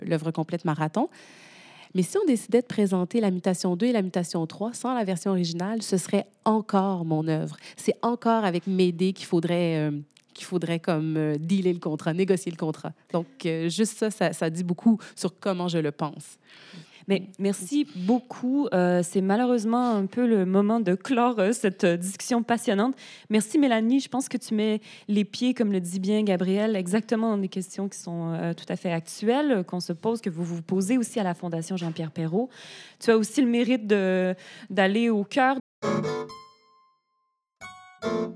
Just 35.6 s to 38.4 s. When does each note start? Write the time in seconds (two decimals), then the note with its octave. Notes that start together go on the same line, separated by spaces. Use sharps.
35.83 A#2 D3 D#3 F#3 G#3 C#4
36.03 D3 B3 F4
36.29 C6
37.61 F#5 C#6
38.02 F2 A#2 A3 F5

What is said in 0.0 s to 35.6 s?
l'œuvre complète marathon. Mais si on décidait de présenter la mutation 2 et la mutation 3 sans la version originale, ce serait encore mon œuvre. C'est encore avec Médée qu'il faudrait, euh, faudrait comme euh, dealer le contrat, négocier le contrat. Donc, euh, juste ça, ça dit beaucoup sur comment je le pense. Mais merci beaucoup. Euh, c'est malheureusement un peu le moment de clore euh, cette euh, discussion passionnante. Merci Mélanie. Je pense que tu mets les pieds, comme le dit bien Gabriel, exactement dans des questions qui sont euh, tout à fait actuelles, qu'on se pose, que vous vous posez aussi à la Fondation Jean-Pierre Perrault. Tu as aussi le mérite d'aller au cœur